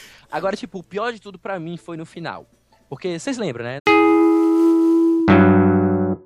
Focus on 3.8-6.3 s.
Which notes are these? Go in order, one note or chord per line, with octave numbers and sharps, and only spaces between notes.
E4 G#4
G2 F#3